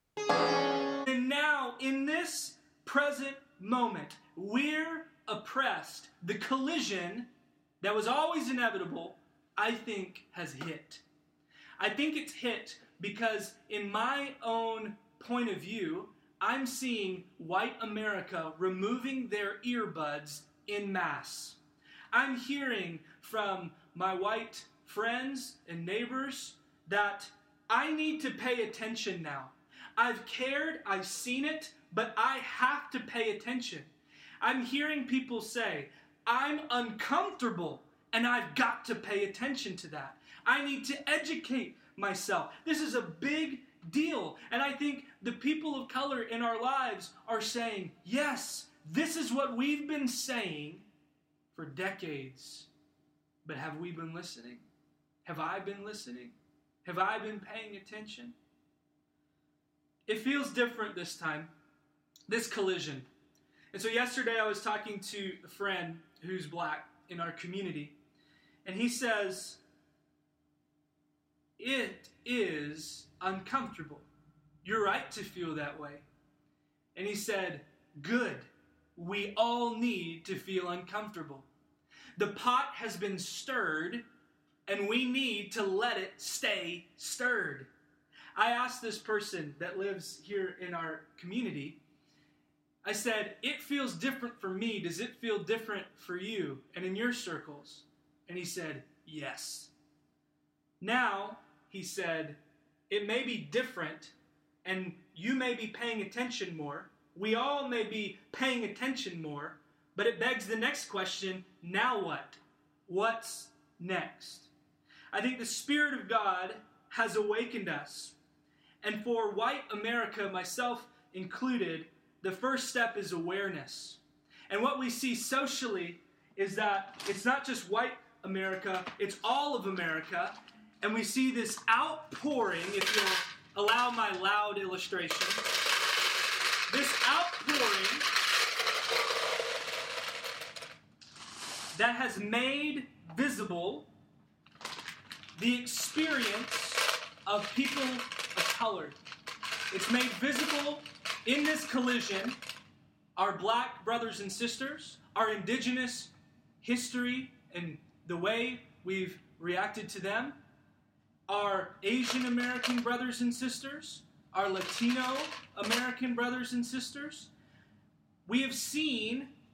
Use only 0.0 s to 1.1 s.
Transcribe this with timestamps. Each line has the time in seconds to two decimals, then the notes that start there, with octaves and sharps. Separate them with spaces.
0.17 G#4
0.29 E2 B2 D4 G#4 G#5
0.45 C#4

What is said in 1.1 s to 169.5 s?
then now, in this present moment, we're oppressed. The collision that was always inevitable, I think, has hit. I think it's hit because, in my own point of view, I'm seeing white America removing their earbuds in mass. I'm hearing from my white friends and neighbors that I need to pay attention now. I've cared, I've seen it, but I have to pay attention. I'm hearing people say, I'm uncomfortable and I've got to pay attention to that. I need to educate myself. This is a big deal. And I think the people of color in our lives are saying, yes, this is what we've been saying for decades. But have we been listening? Have I been listening? Have I been paying attention? It feels different this time, this collision. And so yesterday I was talking to a friend who's black in our community, and he says, It is uncomfortable. You're right to feel that way. And he said, Good. We all need to feel uncomfortable. The pot has been stirred and we need to let it stay stirred. I asked this person that lives here in our community, I said, It feels different for me. Does it feel different for you and in your circles? And he said, Yes. Now, he said, It may be different, and you may be paying attention more. We all may be paying attention more, but it begs the next question now what? What's next? I think the Spirit of God has awakened us. And for white America, myself included, the first step is awareness. And what we see socially is that it's not just white America, it's all of America. And we see this outpouring, if you'll allow my loud illustration, this outpouring that has made visible the experience of people of color. It's made visible in this collision our black brothers and sisters, our indigenous history and the way we've reacted to them, our Asian American brothers and sisters, our Latino American brothers and sisters. We have seen